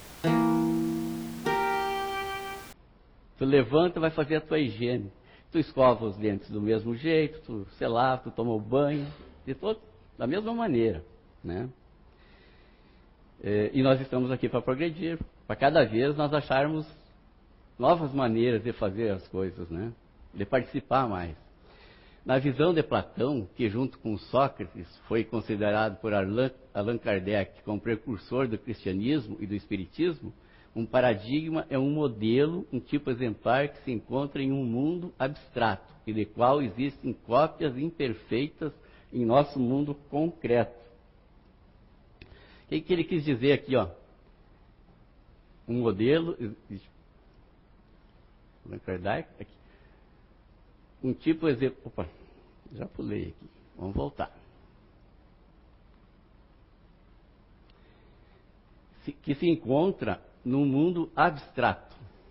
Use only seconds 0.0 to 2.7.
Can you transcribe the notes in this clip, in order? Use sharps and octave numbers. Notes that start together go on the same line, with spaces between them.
E3 A#3
G4 A#4